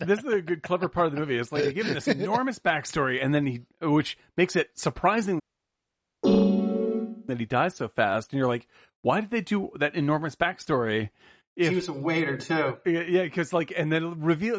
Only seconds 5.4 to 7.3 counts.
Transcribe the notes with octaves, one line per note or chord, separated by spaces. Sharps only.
G3 A3 A#3 C#4 F#4 A4